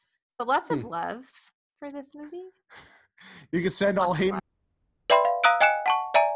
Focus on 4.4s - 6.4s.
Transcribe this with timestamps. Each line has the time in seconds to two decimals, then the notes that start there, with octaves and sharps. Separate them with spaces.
5.10 B4 D5 E5 G5 B5 C6
5.25 F5
5.44 F5 A#5 D#6 E6 F#6 D7
5.61 D#5 G5 G#5 F#6 C#7 E7
5.86 F#5 A5 C#6
6.14 D5 E5 G#5 A#5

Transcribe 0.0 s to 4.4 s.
So lots of Hmm. love for this movie. You can send all hate love.